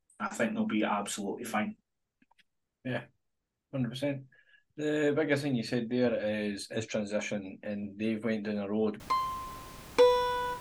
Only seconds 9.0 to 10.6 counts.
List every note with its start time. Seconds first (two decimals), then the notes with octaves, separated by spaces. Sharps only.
9.10 C6
9.98 B4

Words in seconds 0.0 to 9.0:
I think they'll be absolutely fine. Yeah, hundred percent. The biggest thing you said there is is transition, and they've went down a road